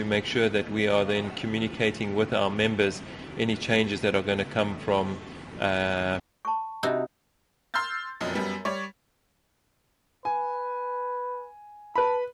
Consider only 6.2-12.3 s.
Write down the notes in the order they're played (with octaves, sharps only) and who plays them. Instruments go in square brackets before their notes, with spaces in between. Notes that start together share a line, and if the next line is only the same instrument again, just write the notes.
[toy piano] A5 C#6
[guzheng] C3 D#4 F#4 [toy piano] D4 B5 E6
[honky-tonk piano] C6 E6 F6 G6 A6
F1 F#2 A#2 D#5
F#2 G3 B3
G3 C#5 D5
[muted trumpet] B4 [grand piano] G#5
[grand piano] B4 B5 [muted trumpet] A5